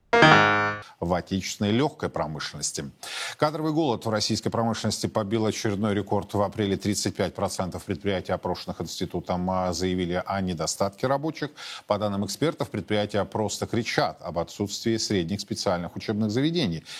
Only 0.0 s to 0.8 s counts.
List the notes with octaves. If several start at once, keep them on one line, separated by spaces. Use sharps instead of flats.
A#3
D#3
G#2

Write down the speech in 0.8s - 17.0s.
в отечественной легкой промышленности. Кадровый голод в российской промышленности побил очередной рекорд. В апреле 35% предприятий, опрошенных институтом, а, заявили о недостатке рабочих. По данным экспертов, предприятия просто кричат об отсутствии средних специальных учебных заведений,